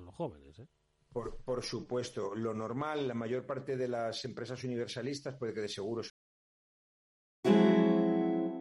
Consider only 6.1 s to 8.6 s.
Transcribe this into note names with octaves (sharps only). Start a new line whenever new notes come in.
F3 F#3 G#3 C4 E4 F#4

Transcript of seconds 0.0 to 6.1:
los jóvenes, ¿eh? Por, supuesto, lo normal, la mayor parte de las empresas universalistas, puede que de seguros